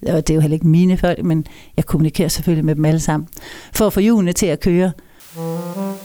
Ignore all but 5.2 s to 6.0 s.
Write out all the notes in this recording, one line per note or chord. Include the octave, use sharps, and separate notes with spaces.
E3
F3
G3